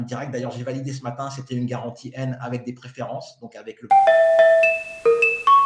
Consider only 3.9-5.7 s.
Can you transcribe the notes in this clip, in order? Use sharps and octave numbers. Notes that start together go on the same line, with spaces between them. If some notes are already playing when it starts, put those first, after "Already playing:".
G5
E5
E5
E7
A#4
E7
C#6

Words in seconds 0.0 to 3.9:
directe. D'ailleurs, j'ai validé ce matin, c'était une garantie N avec des préférences, donc avec le